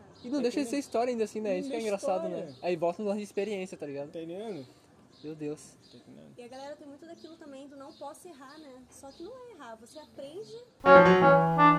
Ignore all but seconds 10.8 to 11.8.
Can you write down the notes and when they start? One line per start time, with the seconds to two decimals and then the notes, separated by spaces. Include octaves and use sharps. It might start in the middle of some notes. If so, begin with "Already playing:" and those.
10.86 F#3 C#4
10.95 F3
11.05 F#3
11.21 E3 C#4
11.58 D4